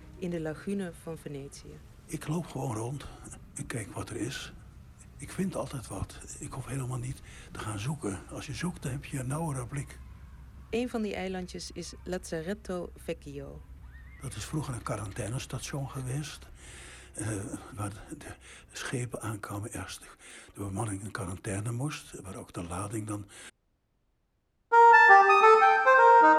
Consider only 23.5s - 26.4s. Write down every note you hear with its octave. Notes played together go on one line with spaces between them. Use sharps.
A#4
A5
G4
D#6
A4
G5
C5
A#4
D#4